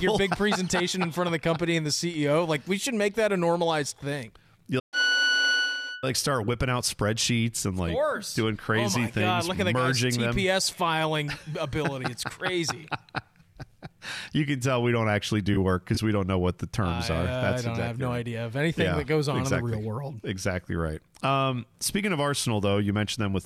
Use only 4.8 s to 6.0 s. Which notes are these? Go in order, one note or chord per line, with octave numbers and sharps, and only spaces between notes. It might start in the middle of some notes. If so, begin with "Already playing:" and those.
F#6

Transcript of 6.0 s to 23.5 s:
like start whipping out spreadsheets and like doing crazy oh things, God, look at the guy's merging them. TPS filing ability. It's crazy. You can tell we don't actually do work because we don't know what the terms I, are. uh, That's I don't have no right. idea of anything Yeah, that goes on exactly. in the real world. Exactly right. Um, speaking of Arsenal, though, you mentioned them with